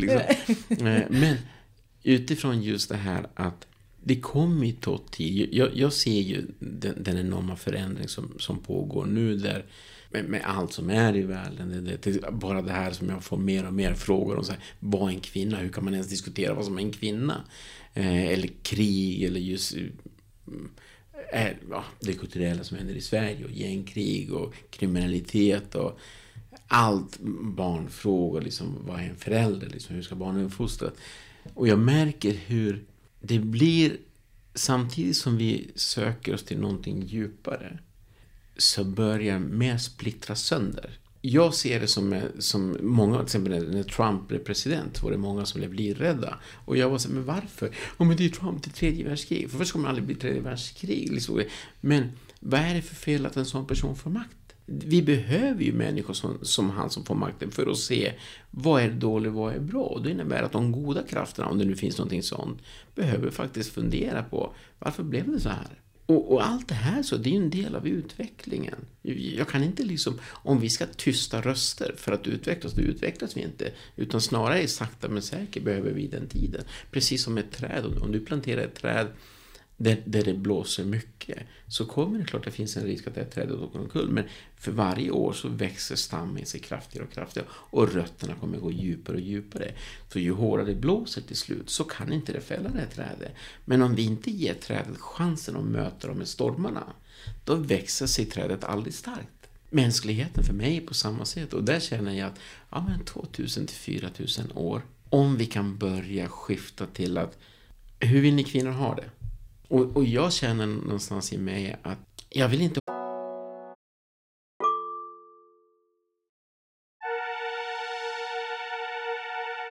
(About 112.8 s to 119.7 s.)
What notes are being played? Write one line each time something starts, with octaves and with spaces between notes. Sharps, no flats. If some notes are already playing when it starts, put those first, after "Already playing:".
F#3 B3 E5 G#5
F4 A4 D6
A#4 F#5 A5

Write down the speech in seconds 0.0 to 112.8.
Liksom. Eh, men utifrån just det här att det kommer ju ta tid. Jag, jag ser ju den, den, enorma förändring som, som pågår nu där med, med allt som är i världen. Det, det, bara det här som jag får mer och mer frågor om. Så här, vad är en kvinna? Hur kan man ens diskutera vad som är en kvinna? Eh, eller krig eller just... Eh, eh, ja, det kulturella som händer i Sverige och gängkrig och kriminalitet och allt barnfrågor. Liksom, vad är en förälder? Liksom, hur ska barnen uppfostras? Och jag märker hur det blir samtidigt som vi söker oss till någonting djupare så börjar mer splittras sönder. Jag ser det som, som många, till exempel när Trump blev president var det många som blev livrädda. Och jag var så men varför? Ja, men det är Trump, det är tredje världskriget. För först kommer det aldrig bli tredje världskrig. Liksom. Men vad är det för fel att en sån person får makt? Vi behöver ju människor som, som han som får makten för att se vad är dåligt och vad är bra. Och det innebär att de goda krafterna, om det nu finns någonting sånt, behöver faktiskt fundera på varför blev det så här? Och, och, allt det här så, det är ju en del av utvecklingen. Jag kan inte liksom, om vi ska tysta röster för att utvecklas, då utvecklas vi inte. Utan snarare sakta men säkert behöver vi den tiden. Precis som ett träd, om du planterar ett träd där, där det blåser mycket så kommer det klart att det finns en risk att det här trädet åker omkull. Men för varje år så växer stammen sig kraftigare och kraftigare och rötterna kommer gå djupare och djupare. För ju hårdare det blåser till slut så kan inte det fälla det här trädet. Men om vi inte ger trädet chansen att möta de här stormarna då växer sig trädet aldrig starkt. Mänskligheten för mig är på samma sätt och där känner jag att ja, men 2000 till 4000 år om vi kan börja skifta till att hur vill ni kvinnor ha det? Och, och jag känner någonstans i mig att jag vill inte